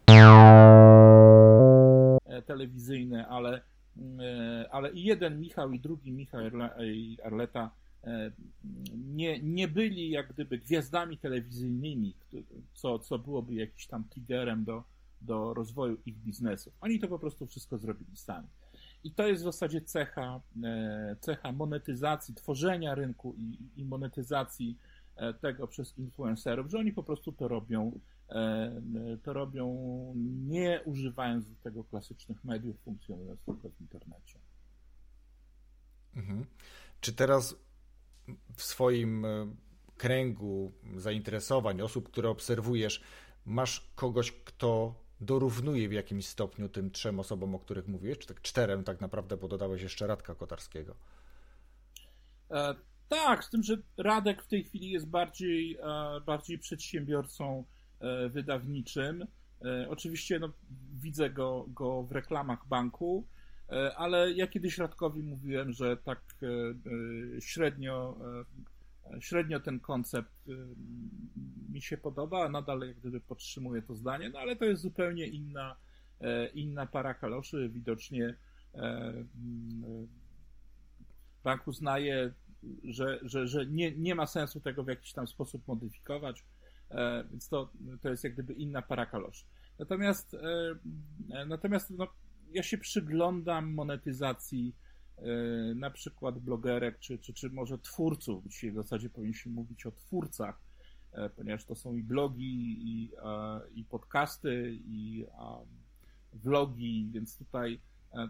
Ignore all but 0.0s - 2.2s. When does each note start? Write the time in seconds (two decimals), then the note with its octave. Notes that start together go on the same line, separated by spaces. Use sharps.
0.08 A2
1.59 C3